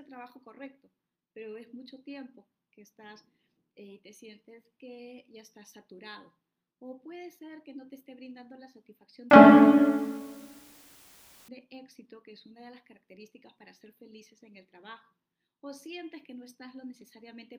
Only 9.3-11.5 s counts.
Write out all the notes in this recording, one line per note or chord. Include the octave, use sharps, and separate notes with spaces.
A3 C#4 D4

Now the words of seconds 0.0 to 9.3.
el trabajo correcto, pero es mucho tiempo que estás eh, te sientes que ya estás saturado. O puede ser que no te esté brindando la satisfacción